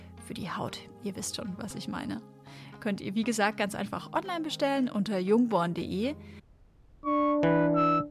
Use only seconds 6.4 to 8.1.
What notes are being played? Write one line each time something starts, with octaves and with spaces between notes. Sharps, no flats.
D4 C#6
E3 B4
E6